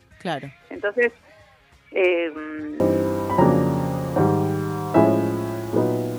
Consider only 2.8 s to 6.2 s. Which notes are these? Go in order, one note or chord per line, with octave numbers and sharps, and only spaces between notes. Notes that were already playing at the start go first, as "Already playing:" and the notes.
Already playing: G2 E3 G3 C4 D#4
B5
F2 C#3 F#3 A#3 D4 A#5
G#2 D#3 G3
A2 F3 G#3 C#4 E4 E5
A#2 F#3 B3 D#4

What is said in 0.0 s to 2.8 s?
Claro. Entonces, eh,